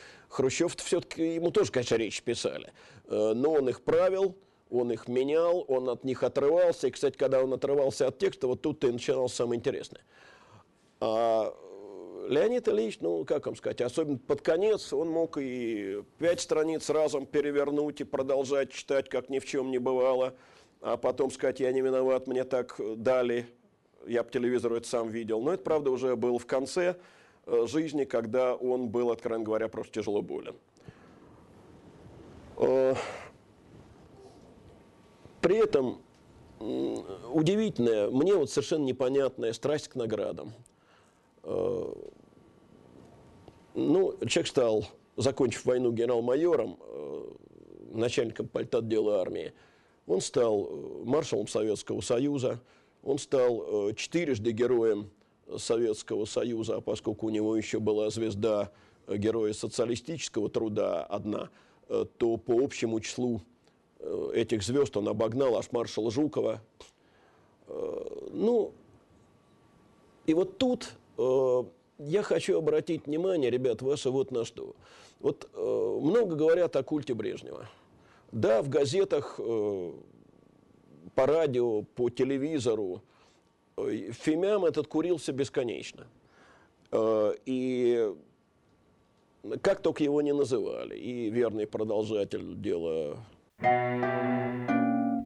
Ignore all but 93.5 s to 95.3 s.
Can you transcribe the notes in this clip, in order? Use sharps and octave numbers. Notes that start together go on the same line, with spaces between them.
B2 D#5 F#5 C7
G4 E5 G5
A#3 C#4 D4 D5 F5 G5